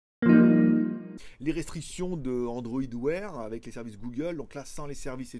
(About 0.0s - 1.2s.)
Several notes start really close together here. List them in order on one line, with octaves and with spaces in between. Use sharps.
A#3 F3 D#4 G3